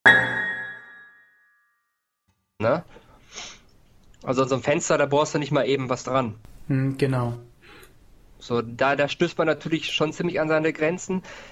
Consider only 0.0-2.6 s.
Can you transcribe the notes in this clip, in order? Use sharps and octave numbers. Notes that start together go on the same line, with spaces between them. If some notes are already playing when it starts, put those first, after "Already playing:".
G#6 A#6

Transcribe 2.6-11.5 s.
Ne? Also an so einem Fenster, da brauchst du nicht mal eben was dran. Hm, genau. So, da, da stößt man natürlich schon ziemlich an seine Grenzen.